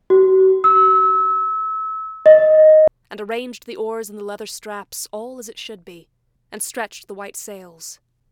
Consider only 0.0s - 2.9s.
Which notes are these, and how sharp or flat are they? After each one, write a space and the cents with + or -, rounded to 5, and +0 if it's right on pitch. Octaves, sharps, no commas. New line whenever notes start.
F#4 +40
E6 -30
D#5 +0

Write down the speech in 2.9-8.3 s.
and arranged the oars and the leather straps all as it should be, and stretched the white sails.